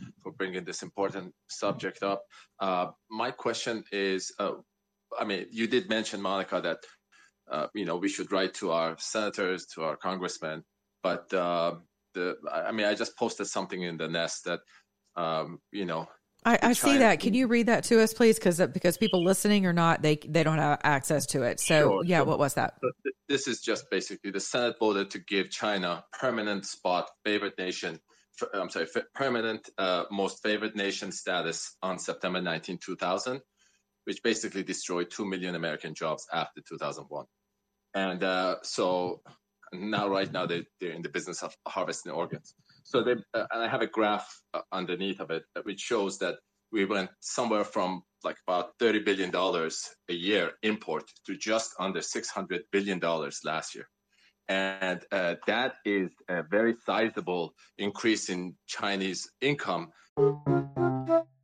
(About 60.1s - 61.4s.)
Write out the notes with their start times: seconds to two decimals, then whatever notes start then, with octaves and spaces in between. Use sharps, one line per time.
60.17 D3 G#4
60.46 C#3 F4
60.76 C3 F4
61.06 E4